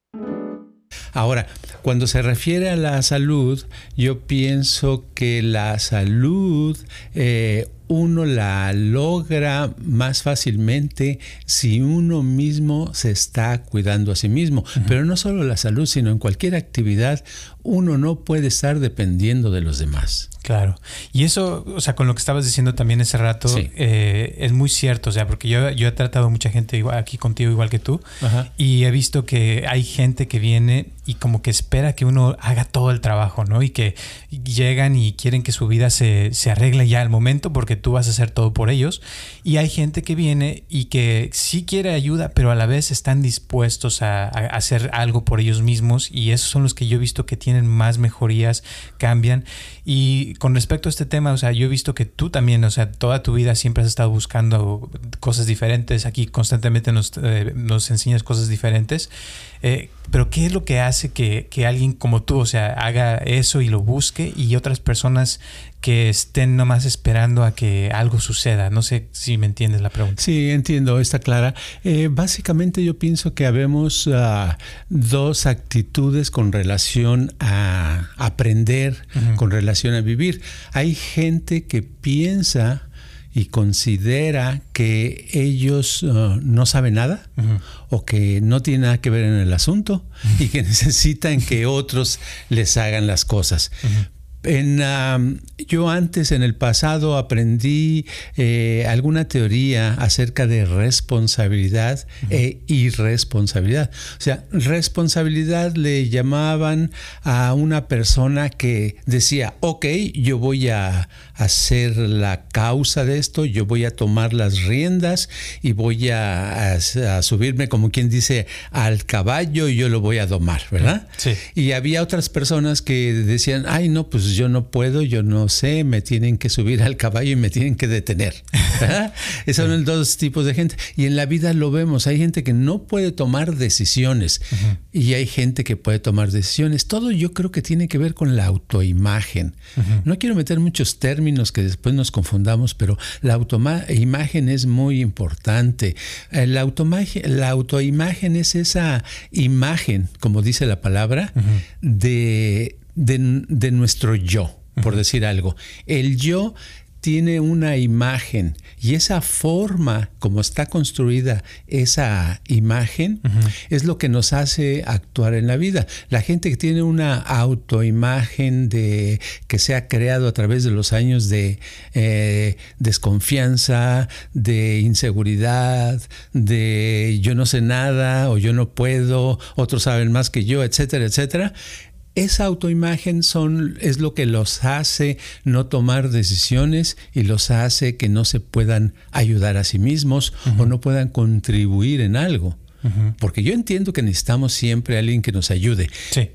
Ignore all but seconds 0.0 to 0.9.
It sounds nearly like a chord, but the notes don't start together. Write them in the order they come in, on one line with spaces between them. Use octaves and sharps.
A3 G#3 B3 D4 F#3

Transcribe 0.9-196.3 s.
Ahora, cuando se refiere a la salud, yo pienso que la salud eh, uno la logra más fácilmente si uno mismo se está cuidando a sí mismo. Pero no solo la salud, sino en cualquier actividad, uno no puede estar dependiendo de los demás. Claro. Y eso, o sea, con lo que estabas diciendo también ese rato, eh, es muy cierto, o sea, porque yo, yo he tratado mucha gente igual, aquí contigo igual que tú, y he visto que hay gente que viene y como que espera que uno haga todo el trabajo, ¿no? Y que llegan y quieren que su vida se, se arregle ya al momento porque tú vas a hacer todo por ellos. Y hay gente que viene y que sí quiere ayuda, pero a la vez están dispuestos a, a hacer algo por ellos mismos y esos son los que yo he visto que tienen más mejorías, cambian. Y y con respecto a este tema, o sea, yo he visto que tú también, o sea, toda tu vida siempre has estado buscando cosas diferentes. Aquí constantemente nos, eh, nos enseñas cosas diferentes. Eh, pero ¿qué es lo que hace que, que, alguien como tú, o sea, haga eso y lo busque y otras personas que estén nomás esperando a que algo suceda? No sé si me entiendes la pregunta. Sí, entiendo, está clara. Eh, básicamente yo pienso que habemos uh, dos actitudes con relación a aprender, uh -huh. con relación a vivir. Hay gente que piensa y considera que ellos uh, no saben nada uh -huh. o que no tienen nada que ver en el asunto uh -huh. y que necesitan que otros les hagan las cosas. En, um, yo antes, en el pasado, aprendí eh, alguna teoría acerca de responsabilidad uh -huh. e irresponsabilidad. O sea, responsabilidad le llamaban a una persona que decía, ok, yo voy a hacer la causa de esto, yo voy a tomar las riendas y voy a, a, a subirme, como quien dice, al caballo y yo lo voy a domar, ¿verdad? Sí. Y había otras personas que decían, ay, no, pues yo no puedo, yo no sé, me tienen que subir al caballo y me tienen que detener. Esos son dos tipos de gente. Y en la vida lo vemos, hay gente que no puede tomar decisiones uh -huh. y hay gente que puede tomar decisiones. Todo yo creo que tiene que ver con la autoimagen. Uh -huh. No quiero meter muchos términos que después nos confundamos, pero la autoimagen es muy importante. Eh, la, la autoimagen es esa imagen, como dice la palabra, uh -huh. de de, de nuestro yo, por decir algo. El yo tiene una imagen y esa forma como está construida esa imagen uh -huh. es lo que nos hace actuar en la vida. La gente que tiene una autoimagen de que se ha creado a través de los años de eh, desconfianza, de inseguridad, de yo no sé nada o yo no puedo, otros saben más que yo, etcétera, etcétera esa autoimagen son, es lo que los hace no tomar decisiones y los hace que no se puedan ayudar a sí mismos uh -huh. o no puedan contribuir en algo. Uh -huh. Porque yo entiendo que necesitamos siempre a alguien que nos ayude, sí.